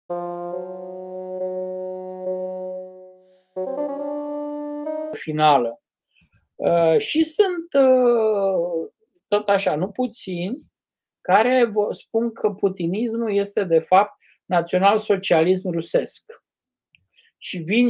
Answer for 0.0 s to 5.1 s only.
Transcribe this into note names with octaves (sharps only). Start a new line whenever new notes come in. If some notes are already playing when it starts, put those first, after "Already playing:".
F3
F#3
F#3
F#3
F#3
C4
D4
C#4
D4
D#4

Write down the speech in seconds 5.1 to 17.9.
finală. Uh, și sunt uh, tot așa, nu puțini, care spun că putinismul este de fapt național-socialism rusesc. Și vin